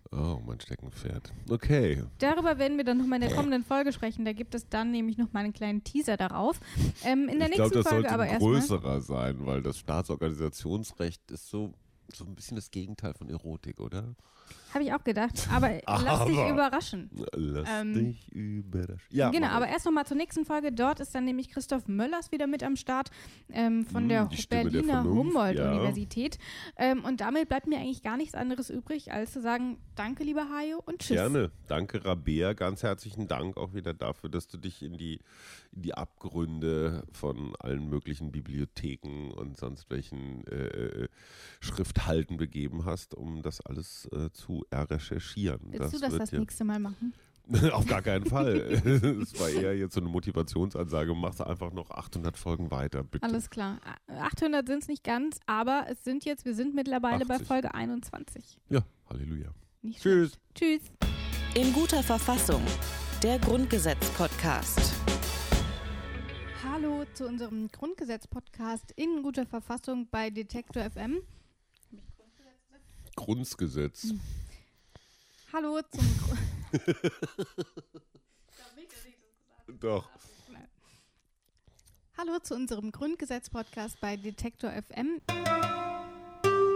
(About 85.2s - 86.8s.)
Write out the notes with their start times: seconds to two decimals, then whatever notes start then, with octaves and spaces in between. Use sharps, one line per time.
85.29 F4
85.46 E4
85.63 F4
86.44 G4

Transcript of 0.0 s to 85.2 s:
Oh, mein Steckenpferd. Okay. Darüber werden wir dann nochmal in der kommenden Folge sprechen. Da gibt es dann nämlich nochmal einen kleinen Teaser darauf. Ähm, in der ich nächsten glaub, das Folge sollte aber größerer sein, weil das Staatsorganisationsrecht ist so so ein bisschen das Gegenteil von Erotik, oder? Habe ich auch gedacht, aber, aber lass dich überraschen. Lass ähm, dich überraschen. Ja, genau, aber erst nochmal zur nächsten Folge. Dort ist dann nämlich Christoph Möllers wieder mit am Start ähm, von hm, der Berliner Humboldt-Universität. Ja. Ähm, und damit bleibt mir eigentlich gar nichts anderes übrig, als zu sagen, danke, lieber Hajo, und tschüss. Gerne. Danke, Rabea. Ganz herzlichen Dank auch wieder dafür, dass du dich in die, in die Abgründe von allen möglichen Bibliotheken und sonst welchen äh, äh Schrifthalten begeben hast, um das alles äh, zu recherchieren. Willst das du das das ja nächste Mal machen? Auf gar keinen Fall. Es war eher jetzt so eine Motivationsansage. Machst du einfach noch 800 Folgen weiter, bitte. Alles klar. 800 sind es nicht ganz, aber es sind jetzt, wir sind mittlerweile 80. bei Folge 21. Ja, Halleluja. Nicht Tschüss. Tschüss. In guter Verfassung. Der Grundgesetz-Podcast. Hallo zu unserem Grundgesetz-Podcast in guter Verfassung bei Detektor FM. Grundgesetz. Hm. Hallo zum. Doch. Hallo zu unserem Grundgesetz-Podcast bei Detektor FM.